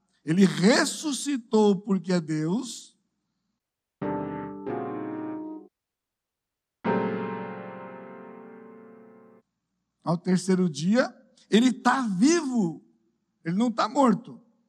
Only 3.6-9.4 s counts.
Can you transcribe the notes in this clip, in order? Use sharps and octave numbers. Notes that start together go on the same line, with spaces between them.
E2 C3 D#3 G3 D4 A4
A#2 C#3 C4 F4 F#4 G#4
D#4
A#2 C#3 F#3 G3 A3 C4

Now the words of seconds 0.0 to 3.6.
ele ressuscitou porque é Deus.